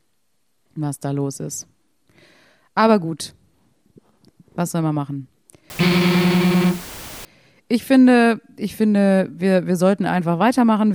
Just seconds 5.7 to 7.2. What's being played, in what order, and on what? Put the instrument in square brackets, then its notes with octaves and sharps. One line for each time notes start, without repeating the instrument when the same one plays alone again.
[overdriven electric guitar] F3 F#3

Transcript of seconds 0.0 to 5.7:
was da los ist. Aber gut. Was soll man machen?